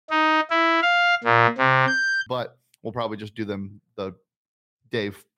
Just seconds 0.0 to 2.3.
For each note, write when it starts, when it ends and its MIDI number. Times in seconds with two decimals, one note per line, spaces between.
0.10 0.40 63
0.50 0.80 64
0.82 1.15 77
1.24 1.47 46
1.58 1.86 48
1.88 2.21 91